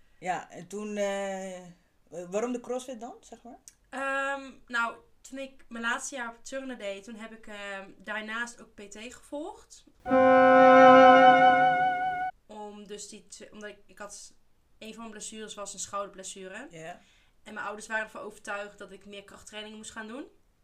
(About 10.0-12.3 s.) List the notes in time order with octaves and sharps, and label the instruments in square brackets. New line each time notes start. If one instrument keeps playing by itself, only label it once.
[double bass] C4 [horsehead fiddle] F#5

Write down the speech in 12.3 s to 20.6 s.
Om dus die, omdat ik, ik had, een van mijn blessures was een schouderblessure. Ja. En mijn ouders waren ervan overtuigd dat ik meer krachttrainingen moest gaan doen.